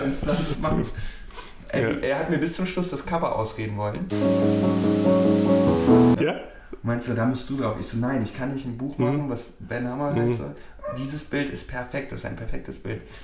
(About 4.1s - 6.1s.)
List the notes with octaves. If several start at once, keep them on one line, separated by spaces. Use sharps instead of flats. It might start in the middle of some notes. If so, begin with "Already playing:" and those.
Already playing: G#2
F#3 C#4
G#2
F#3 C#4
G#2
F#3 C#4
G#2
F#3 C#4
E2
B2 A3 E4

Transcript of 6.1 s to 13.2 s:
Ne? ja? Meinst du, da musst du drauf? Ich so, nein, ich kann nicht ein Buch machen, was Ben Hammer Mhm. heißt. so. Dieses Bild ist perfekt, das ist ein perfektes Bild.